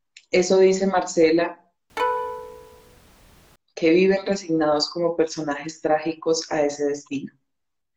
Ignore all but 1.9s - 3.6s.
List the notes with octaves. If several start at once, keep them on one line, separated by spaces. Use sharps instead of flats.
A4 B4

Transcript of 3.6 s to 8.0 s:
que viven resignados como personajes trágicos a ese destino.